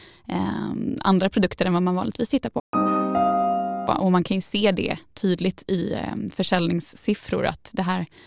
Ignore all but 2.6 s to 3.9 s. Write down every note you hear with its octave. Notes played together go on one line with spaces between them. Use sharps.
G3 C4 D#4 D#6
F5